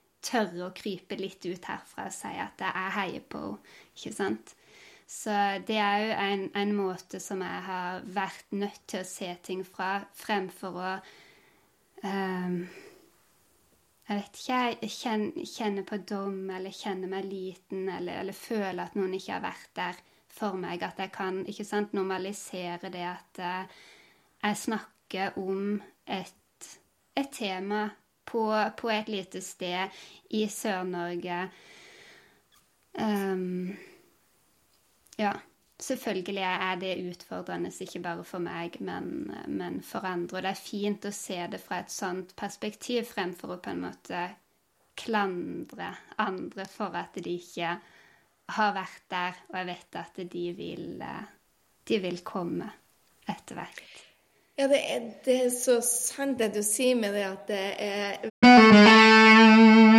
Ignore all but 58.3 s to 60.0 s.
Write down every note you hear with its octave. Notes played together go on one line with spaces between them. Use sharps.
B3
A3
G#3
A3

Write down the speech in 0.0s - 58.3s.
tørre å krype litt ut herfra og si at jeg heier på henne. Ikke sant? Så det er jo en, en, måte som jeg har vært nødt til å se ting fra, fremfor å um, Jeg vet ikke, jeg kjenner, kjenner på dom eller kjenner meg liten eller, eller føler at noen ikke har vært der for meg. At jeg kan ikke sant, normalisere det at uh, jeg snakker om et, et tema på, på et lite sted i Sør-Norge. Um, ja. Selvfølgelig er det utfordrende, ikke bare for meg, men, men, for andre. Og det er fint å se det fra et sånt perspektiv, fremfor å på en måte klandre andre for at de ikke har vært der, og jeg vet at de vil, de vil komme etter hvert. Ja, det er, det er, så sant det du sier med det at det er